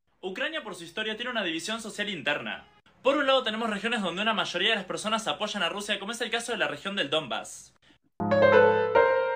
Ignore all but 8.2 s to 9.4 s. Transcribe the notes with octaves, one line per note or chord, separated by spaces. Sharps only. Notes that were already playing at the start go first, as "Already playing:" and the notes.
Already playing: G#2 F3 G#3
C#5
C5
A4 B4
A#4 C5